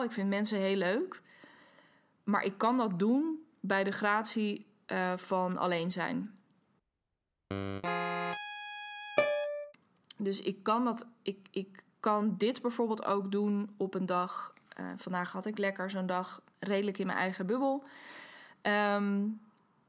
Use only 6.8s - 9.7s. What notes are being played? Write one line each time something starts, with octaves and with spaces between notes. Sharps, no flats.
G2
F3 F4 G#4
G#5
D5